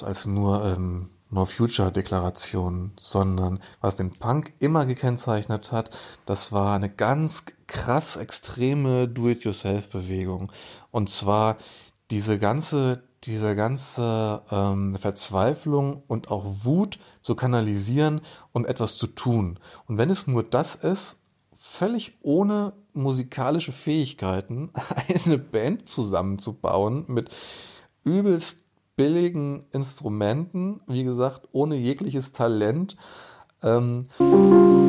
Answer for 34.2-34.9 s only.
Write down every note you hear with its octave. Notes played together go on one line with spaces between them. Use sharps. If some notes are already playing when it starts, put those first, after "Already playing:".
Already playing: C#3 F4
G3 G4
F4
C#3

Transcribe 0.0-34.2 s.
als nur ähm, No Future Deklaration, sondern was den Punk immer gekennzeichnet hat, das war eine ganz krass extreme Do-it-yourself-Bewegung. Und zwar diese ganze, diese ganze ähm, Verzweiflung und auch Wut zu kanalisieren und etwas zu tun. Und wenn es nur das ist, völlig ohne musikalische Fähigkeiten eine Band zusammenzubauen mit übelst billigen Instrumenten, wie gesagt, ohne jegliches Talent ähm,